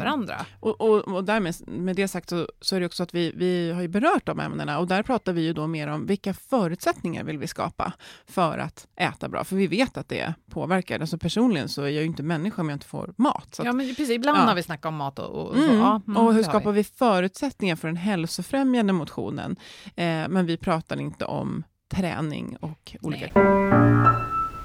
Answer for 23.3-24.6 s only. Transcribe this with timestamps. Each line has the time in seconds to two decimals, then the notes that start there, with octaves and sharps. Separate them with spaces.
23.36 G3
23.71 A#1
24.05 E6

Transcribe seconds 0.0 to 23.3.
varandra. Och, och, och därmed, med det sagt så, så är det också att vi, vi har ju berört de ämnena och där pratar vi ju då mer om vilka förutsättningar vill vi skapa för att äta bra? För vi vet att det påverkar. Alltså personligen så är jag ju inte människa om jag inte får mat. Ja, men precis. Ibland Ja. har vi snackat om mat och, och så. Mm. Ja, mm, och hur det har skapar vi förutsättningar för den hälsofrämjande motionen? Eh, men vi pratar inte om träning och olika Nej.